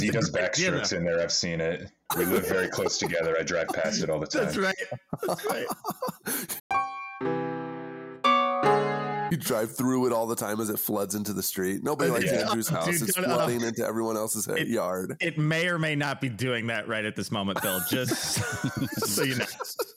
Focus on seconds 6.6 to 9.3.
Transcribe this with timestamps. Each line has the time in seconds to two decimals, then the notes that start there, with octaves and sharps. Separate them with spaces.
6.71 G5 C#6
7.21 C3 E3
8.24 B3 C#5 D6
8.63 D3 G#3 G#4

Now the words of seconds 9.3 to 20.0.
you drive through it all the time as it floods into the street. Nobody likes yeah. Andrew's house. Dude, it's flooding uh, into everyone else's it, yard. It may or may not be doing that right at this moment, Bill. Just so you know.